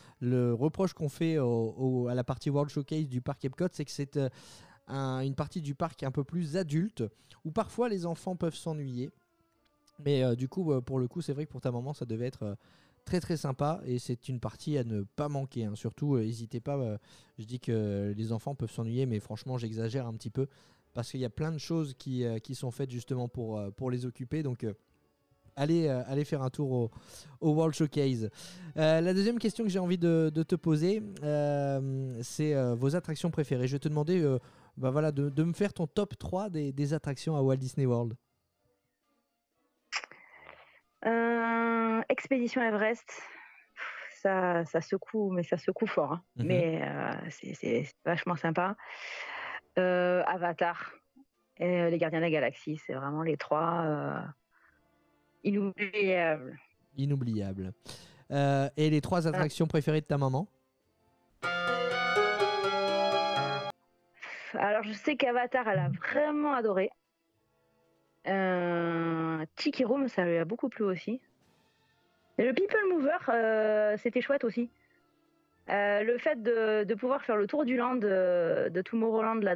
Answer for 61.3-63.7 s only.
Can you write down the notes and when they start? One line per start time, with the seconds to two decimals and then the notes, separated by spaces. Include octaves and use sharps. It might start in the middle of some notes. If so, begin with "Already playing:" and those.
61.43 F3 F5
61.67 B3
61.91 F3 F#5
62.16 G#3
62.39 G3 G#5
62.64 G3
62.88 E4
63.12 G3
63.36 C#3